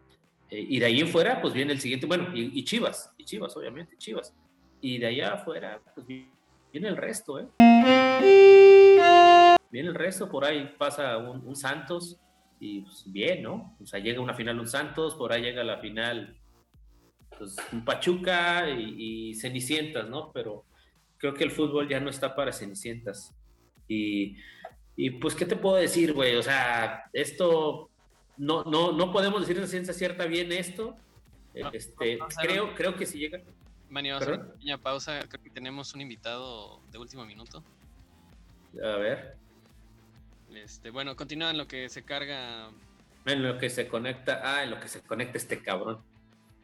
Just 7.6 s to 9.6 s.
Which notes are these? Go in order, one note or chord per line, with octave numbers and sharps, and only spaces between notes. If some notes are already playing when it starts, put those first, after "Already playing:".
Already playing: A#3
C4
G4
F4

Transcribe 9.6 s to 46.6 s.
Viene el resto, por ahí pasa un, Santos, y pues bien, ¿no? O sea, llega una final un Santos, por ahí llega la final, pues un Pachuca y, Cenicientas, ¿no? Pero creo que el fútbol ya no está para Cenicientas. Y, y pues, ¿qué te puedo decir, güey? O sea, esto, no, no, no podemos decir de ciencia cierta bien esto, este, creo, creo que si llega. Mani, vamos a hacer una pequeña pausa. Creo que tenemos un invitado de último minuto. A ver. Este, bueno, continúa en lo que se carga. En lo que se conecta. Ah, en lo que se conecta este cabrón.